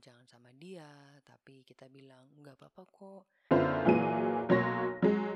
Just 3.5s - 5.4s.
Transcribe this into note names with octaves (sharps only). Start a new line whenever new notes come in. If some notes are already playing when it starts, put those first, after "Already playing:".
F#2 D3 B3 E4 F4 C5
A#2 E3 F#3 G#4 D#7
B1 F#3 A#3 C#5 C6 A#6
F#3 G#3